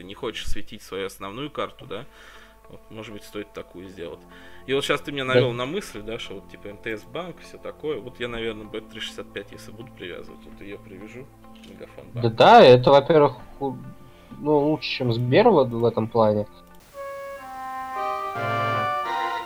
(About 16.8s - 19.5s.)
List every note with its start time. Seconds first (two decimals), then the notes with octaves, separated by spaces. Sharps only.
16.95 C#5
17.38 C4
17.94 G4 D#5
18.35 A2 C3 D5 F5
18.72 F#4
19.05 C4 F4 A#4 B4 A#5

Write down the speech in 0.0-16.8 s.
не хочешь светить свою основную карту, да, вот, может быть, стоит такую сделать. И вот сейчас ты меня навел да. на мысль, да, что вот типа МТС банк, все такое. Вот я, наверное, Bet365, если буду привязывать, вот ее привяжу. Мегафон банк. Да, да, это, во-первых, ну, лучше, чем Сбер в, в этом плане.